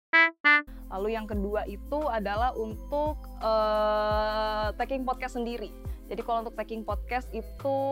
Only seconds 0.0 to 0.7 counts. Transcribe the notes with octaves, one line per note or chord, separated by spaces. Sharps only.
E4
D4